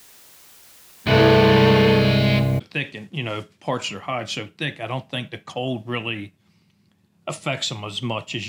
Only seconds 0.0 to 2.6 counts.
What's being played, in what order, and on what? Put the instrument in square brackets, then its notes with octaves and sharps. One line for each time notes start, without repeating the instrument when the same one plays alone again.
[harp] C2 G2 [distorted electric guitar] G#3 B4 [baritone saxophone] A3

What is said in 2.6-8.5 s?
thick, and you know, parts of their hide so thick. I don't think the cold really affects them as much as